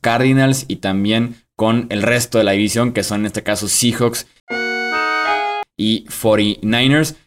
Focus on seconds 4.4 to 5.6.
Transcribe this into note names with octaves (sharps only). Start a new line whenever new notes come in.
A#3 F#4 F#5
D#4 A4 E7
G#4 E5 F5 G#5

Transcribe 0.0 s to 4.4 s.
Cardinals y también con el resto de la división, que son en este caso Seahawks